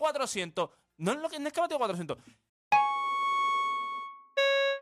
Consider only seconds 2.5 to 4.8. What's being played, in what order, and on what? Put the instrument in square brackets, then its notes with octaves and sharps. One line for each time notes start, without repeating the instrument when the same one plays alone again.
[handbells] G#5 [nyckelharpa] C#6
[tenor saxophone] C#5